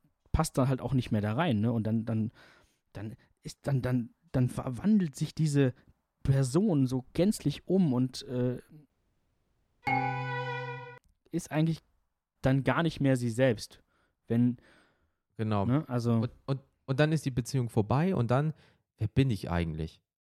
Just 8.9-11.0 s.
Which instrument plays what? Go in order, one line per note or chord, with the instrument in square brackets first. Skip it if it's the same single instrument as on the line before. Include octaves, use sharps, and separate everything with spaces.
[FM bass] C3 [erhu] B4 [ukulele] G5 [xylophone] G#5